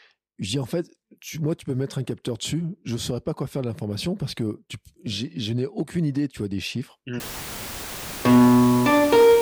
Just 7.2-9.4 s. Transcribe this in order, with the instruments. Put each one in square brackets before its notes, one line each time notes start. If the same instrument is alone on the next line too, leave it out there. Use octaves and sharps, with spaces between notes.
[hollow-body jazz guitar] B2
D4
A#4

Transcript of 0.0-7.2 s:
je dis en fait, tu, moi, tu peux mettre un capteur dessus, je saurais pas quoi faire de l'information parce que tu, je n'ai aucune idée, tu vois, des chiffres, mmh.